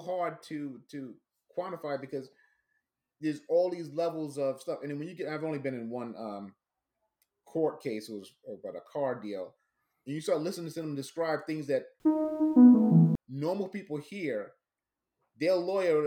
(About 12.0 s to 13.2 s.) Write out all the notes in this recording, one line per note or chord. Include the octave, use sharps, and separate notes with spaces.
D#4
D#4
B3
A3
E3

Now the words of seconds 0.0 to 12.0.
hard to to quantify because there's all these levels of stuff. And when you get, I've only been in one um, court case. It was about a car deal, and you start listening to them describe things that